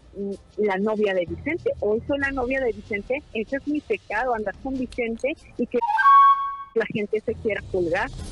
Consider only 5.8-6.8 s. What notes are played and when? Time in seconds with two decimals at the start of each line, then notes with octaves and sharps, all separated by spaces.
5.81 A#5
5.87 G#5
5.92 A5
5.98 G6
6.04 C#6